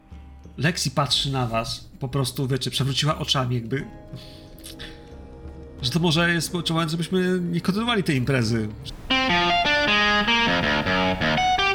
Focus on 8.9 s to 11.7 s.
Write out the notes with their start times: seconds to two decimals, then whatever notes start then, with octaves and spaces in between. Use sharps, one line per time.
9.11 C4
9.29 F3
9.50 F5
9.66 D4
9.88 G#3
10.28 A#3
10.47 F2
10.63 D2
10.86 F#2
11.21 D#2
11.38 F#5
11.59 G4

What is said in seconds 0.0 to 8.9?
Lexi patrzy na was, po prostu, wiecie, przewróciła oczami, jakby... Że to może jest moment, żebyśmy nie kontynuowali tej imprezy,